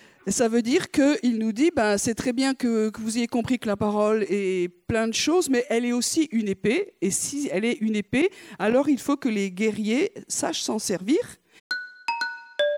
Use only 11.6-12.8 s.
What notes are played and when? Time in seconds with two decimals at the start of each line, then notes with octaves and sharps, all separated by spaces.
11.71 F#6
12.08 A#5
12.21 F#6
12.59 D5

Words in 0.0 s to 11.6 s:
ça veut dire qu'il nous dit, ben, c'est très bien que, vous ayez compris que la parole est plein de choses, mais elle est aussi une épée. Et si elle est une épée, alors il faut que les guerriers sachent s'en servir